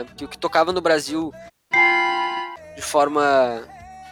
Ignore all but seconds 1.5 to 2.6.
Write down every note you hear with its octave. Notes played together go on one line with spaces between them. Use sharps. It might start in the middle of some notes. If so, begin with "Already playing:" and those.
F4 G5 G#5 B5 C7